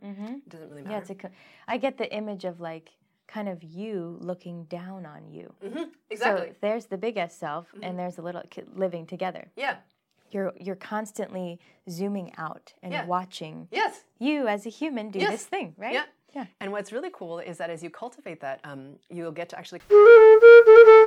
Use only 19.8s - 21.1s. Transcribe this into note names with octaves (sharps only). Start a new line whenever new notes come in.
G#4
A#4
A4
A#4
A4
A#4
A4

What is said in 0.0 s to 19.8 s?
Mm-hmm. It doesn't really matter. Yeah, it's a, I get the image of like kind of you looking down on you. Mm-hmm. Exactly. So there's the big S self, and mm-hmm. there's a little kid living together. Yeah you're you're constantly zooming out and yeah. watching yes. you as a human do yes. this thing, right? Yeah. Yeah. And what's really cool is that as you cultivate that, um, you'll get to actually